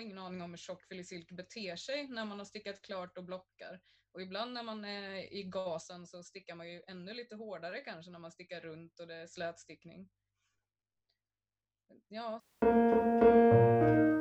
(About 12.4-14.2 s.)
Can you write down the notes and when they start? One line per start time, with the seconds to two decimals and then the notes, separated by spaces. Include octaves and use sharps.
12.62 A#3
12.92 A#3
13.21 A#3
13.51 A#2
13.81 D#4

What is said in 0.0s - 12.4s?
ingen aning om hur tjock silk beter sig när man har stickat klart och blockar. Och ibland när man är i gasen så stickar man ju ännu lite hårdare kanske när man stickar runt och det är slätstickning. Ja,